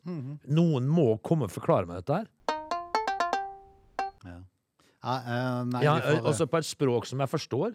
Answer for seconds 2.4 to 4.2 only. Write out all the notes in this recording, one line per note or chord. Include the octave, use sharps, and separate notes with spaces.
D#4
F4
A4
G4
F4
G4
G4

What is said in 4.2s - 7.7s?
Ja. Ja, uh, nei, Ja, også på et språk som jeg forstår.